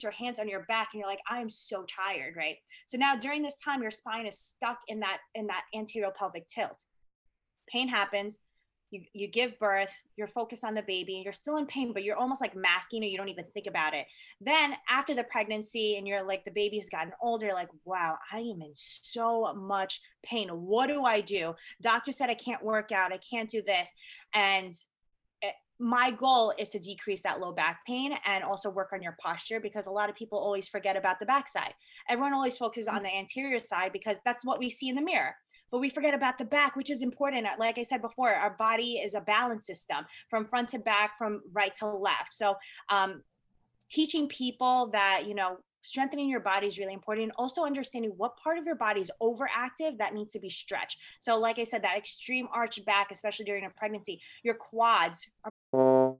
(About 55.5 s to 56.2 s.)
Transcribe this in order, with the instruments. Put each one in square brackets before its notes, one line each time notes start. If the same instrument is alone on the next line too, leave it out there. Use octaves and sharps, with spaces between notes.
[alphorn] C3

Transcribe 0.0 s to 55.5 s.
your hands on your back and you're like i'm so tired right? So now during this time your spine is stuck in that in that anterior pelvic tilt. Pain happens you, you give birth, you're focused on the baby, and you're still in pain, but you're almost like masking or you don't even think about it. Then after the pregnancy and you're like the baby's gotten older, like, wow, I am in so much pain. What do I do? Doctor said I can't work out, I can't do this. And eh, my goal is to decrease that low back pain and also work on your posture because a lot of people always forget about the backside. Everyone always focuses on the anterior side because that's what we see in the mirror but we forget about the back, which is important. Like I said before, our body is a balance system from front to back, from right to left. So, um, teaching people that, you know, strengthening your body is really important. And also understanding what part of your body is overactive that needs to be stretched. So like i said that extreme arch back especially during a pregnancy your quads are